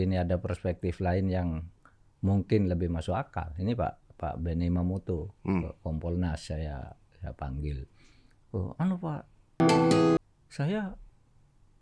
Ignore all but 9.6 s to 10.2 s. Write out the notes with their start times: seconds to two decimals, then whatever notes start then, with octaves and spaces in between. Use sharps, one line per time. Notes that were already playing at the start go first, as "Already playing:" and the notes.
Already playing: E2 C3 E3
9.69 A4
9.91 G#4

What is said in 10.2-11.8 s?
saya